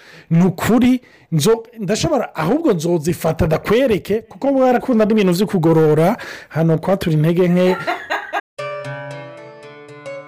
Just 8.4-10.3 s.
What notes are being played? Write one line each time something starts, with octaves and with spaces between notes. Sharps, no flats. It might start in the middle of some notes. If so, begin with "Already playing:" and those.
C#3 D5
C#3
E3
A3
D3
D3
C#5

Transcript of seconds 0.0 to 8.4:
Ni ukuri nzo ndashobora ahubwo nzozifata ndakwereke kuko bwarakunda n'ibintu byo kugorora. Hano kwa turi intege nke.